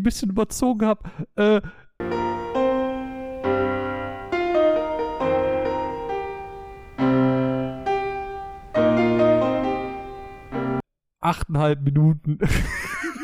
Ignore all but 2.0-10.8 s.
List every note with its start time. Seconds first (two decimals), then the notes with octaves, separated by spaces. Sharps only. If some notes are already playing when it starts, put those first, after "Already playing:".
Already playing: G2 F3 A#3
2.11 A#4
2.55 C4 C5
3.44 G2 G3 C4
4.32 F4 F5
4.54 D#4 D#5
4.76 A#4
4.99 A#4
5.20 F2 D#3 C4 C5
5.65 A#4
6.09 G4
6.98 C3 G3 C4
7.86 G4
8.74 A#2 A#3 D#4 D#5
8.97 F4 F5
9.19 D#4 D#5
9.41 C4 C5
9.63 G4
10.52 C3 G3 A#3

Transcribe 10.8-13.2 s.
achteinhalb Minuten.